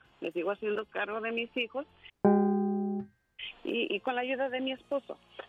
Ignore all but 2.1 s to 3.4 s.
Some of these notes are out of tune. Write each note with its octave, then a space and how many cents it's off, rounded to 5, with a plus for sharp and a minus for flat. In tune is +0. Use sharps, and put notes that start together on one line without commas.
G#3 -30 F#4 +20 G5 +0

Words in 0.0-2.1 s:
me sigo haciendo cargo de mis hijos